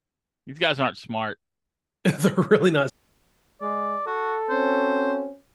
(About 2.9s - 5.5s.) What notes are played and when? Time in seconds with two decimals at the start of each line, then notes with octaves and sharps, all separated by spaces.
3.62 G#3 D5
4.07 F#4 A4
4.50 C4 C#4 F#4 C5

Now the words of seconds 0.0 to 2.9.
these guys aren't smart. They're really not.